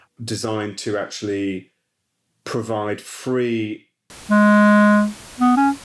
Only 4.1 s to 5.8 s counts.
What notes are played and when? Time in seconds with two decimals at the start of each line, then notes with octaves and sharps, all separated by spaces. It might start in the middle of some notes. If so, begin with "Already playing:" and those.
4.31 G#3
5.40 B3
5.57 C#4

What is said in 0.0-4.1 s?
designed to actually provide free